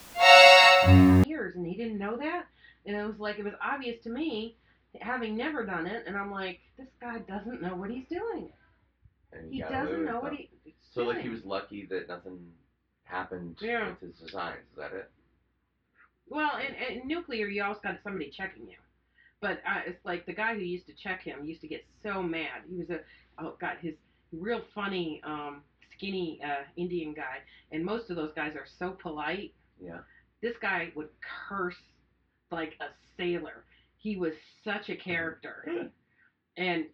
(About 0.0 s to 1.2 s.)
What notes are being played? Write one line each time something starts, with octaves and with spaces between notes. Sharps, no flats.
C#5 F5 F#5 A#5 E6
F#2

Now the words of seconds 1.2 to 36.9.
years, and he didn't know that. And it was like it was obvious to me, having never done it. And I'm like, this guy doesn't know what he's doing. And He doesn't know what he, So doing. like he was lucky that nothing happened Yeah. with his designs. Is that it? Well, and, and nuclear, you always got somebody checking you. But uh, it's like the guy who used to check him used to get so mad. He was a oh god, his real funny, um, skinny uh, Indian guy, and most of those guys are so polite. Yeah. This guy would curse like a sailor. He was such a character, and